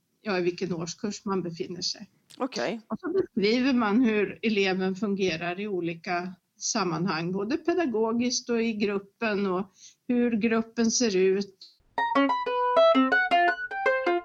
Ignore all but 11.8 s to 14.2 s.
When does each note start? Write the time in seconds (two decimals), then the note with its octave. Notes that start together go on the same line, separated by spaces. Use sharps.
11.98 A#5
12.15 C#4
12.29 B5
12.46 B4
12.77 E5
12.95 C4
13.12 F#5
13.31 F4
13.48 F#6
13.71 G5
13.86 C5
14.06 F4